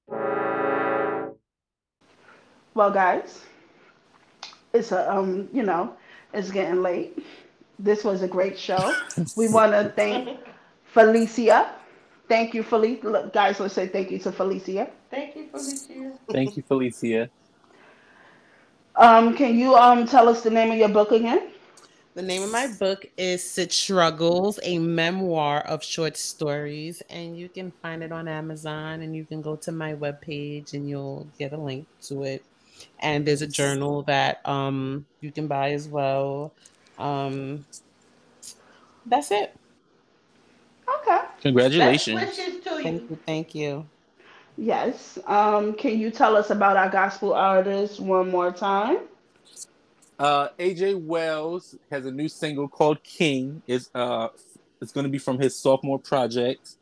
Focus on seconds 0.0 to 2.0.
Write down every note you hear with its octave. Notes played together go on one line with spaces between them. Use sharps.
A1 A2 C#3 G3 C#4 G#4